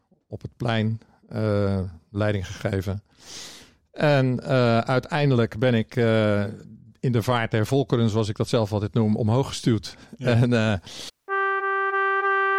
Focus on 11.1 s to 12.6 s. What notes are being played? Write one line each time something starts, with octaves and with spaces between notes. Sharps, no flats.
G4
G4
G4
G4